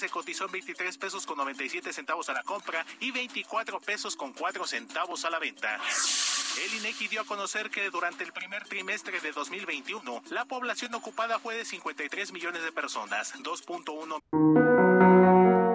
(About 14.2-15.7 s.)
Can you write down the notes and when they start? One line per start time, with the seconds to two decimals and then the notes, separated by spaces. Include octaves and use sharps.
14.33 D#3
14.56 B3
14.78 F#3
15.00 F#3
15.23 F#4
15.45 A#3